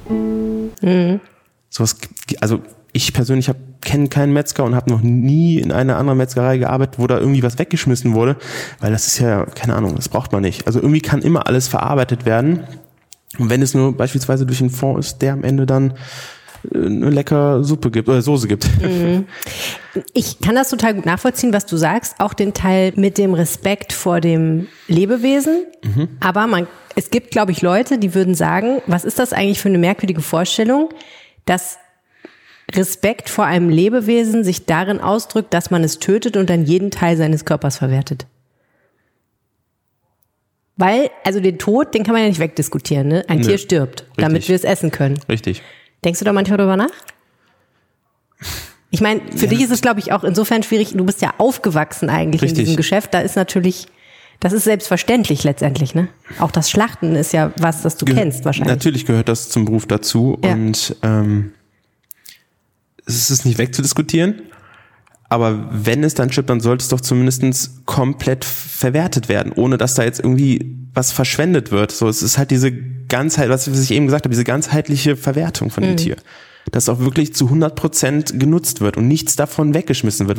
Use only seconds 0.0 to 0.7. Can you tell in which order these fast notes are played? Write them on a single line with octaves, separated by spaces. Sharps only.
G#4 A3 E4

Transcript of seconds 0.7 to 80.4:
Mhm. Sowas, also ich persönlich habe kenne keinen Metzger und habe noch nie in einer anderen Metzgerei gearbeitet, wo da irgendwie was weggeschmissen wurde, weil das ist ja keine Ahnung, das braucht man nicht. Also irgendwie kann immer alles verarbeitet werden. Und wenn es nur beispielsweise durch einen Fond ist, der am Ende dann eine lecker Suppe gibt oder Soße gibt. Mhm. Ich kann das total gut nachvollziehen, was du sagst, auch den Teil mit dem Respekt vor dem Lebewesen. Mhm. Aber man, es gibt, glaube ich, Leute, die würden sagen, was ist das eigentlich für eine merkwürdige Vorstellung, dass Respekt vor einem Lebewesen sich darin ausdrückt, dass man es tötet und dann jeden Teil seines Körpers verwertet. Weil, also den Tod, den kann man ja nicht wegdiskutieren, ne? Ein Nö. Tier stirbt, Richtig. damit wir es essen können. Richtig. Denkst du da manchmal drüber nach? Ich meine, für ja. dich ist es, glaube ich, auch insofern schwierig. Du bist ja aufgewachsen eigentlich Richtig. in diesem Geschäft. Da ist natürlich, das ist selbstverständlich letztendlich, ne? Auch das Schlachten ist ja was, das du Ge kennst wahrscheinlich. Natürlich gehört das zum Beruf dazu ja. und ähm, es ist nicht wegzudiskutieren. Aber wenn es dann stirbt, dann sollte es doch zumindest komplett verwertet werden, ohne dass da jetzt irgendwie was verschwendet wird. So, es ist halt diese Ganzheit, was ich eben gesagt habe, diese ganzheitliche Verwertung von dem mhm. Tier. Dass auch wirklich zu 100 Prozent genutzt wird und nichts davon weggeschmissen wird.